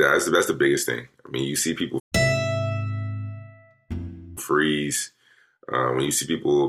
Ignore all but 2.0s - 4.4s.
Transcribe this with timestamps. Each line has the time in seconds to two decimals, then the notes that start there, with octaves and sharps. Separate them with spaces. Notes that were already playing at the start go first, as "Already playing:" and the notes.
2.14 G#2 C3 E5
3.91 F2 E4